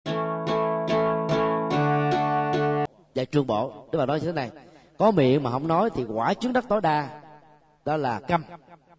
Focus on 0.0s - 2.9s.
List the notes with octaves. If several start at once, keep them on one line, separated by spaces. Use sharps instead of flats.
E3 A3 C#4 E4
E3 A3 C#4 E4
E3 A3 C#4 E4
E3 A3 C#4 E4
D3 A3 D4 F#4
D3 A3 D4 F#4
D3 A3 D4 F#4